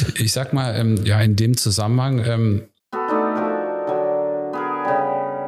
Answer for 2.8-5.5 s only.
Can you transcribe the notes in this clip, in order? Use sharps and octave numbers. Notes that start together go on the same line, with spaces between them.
B3 F#4 A4
A3 D4 D#4
F3 F#4 A4 A#4
D3 F#3
B3 G#4 A#4
C#3 G3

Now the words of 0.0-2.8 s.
ich sag mal, ähm, ja, in dem Zusammenhang ähm,